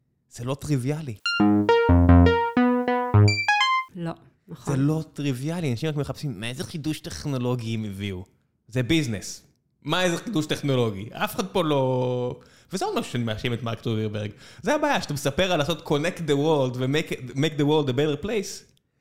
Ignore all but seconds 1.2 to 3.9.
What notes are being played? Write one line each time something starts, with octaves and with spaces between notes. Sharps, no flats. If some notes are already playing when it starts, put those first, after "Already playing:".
F6
G#2
A#4
F2
F2
A#4
B3
B3
G#2
D7
G#5
C6